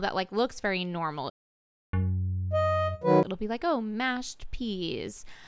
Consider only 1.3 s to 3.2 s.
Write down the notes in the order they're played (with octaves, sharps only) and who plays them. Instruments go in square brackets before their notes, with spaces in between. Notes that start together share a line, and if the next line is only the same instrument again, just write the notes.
[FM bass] F#2
[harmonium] D#5
D#3 F#3 B4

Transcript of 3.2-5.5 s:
It'll be like, oh, mashed peas.